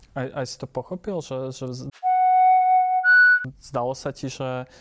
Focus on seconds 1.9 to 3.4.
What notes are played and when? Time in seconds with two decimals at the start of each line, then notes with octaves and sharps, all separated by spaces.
2.03 F#5
3.04 F#6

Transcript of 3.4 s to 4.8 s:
zdalo sa ti, že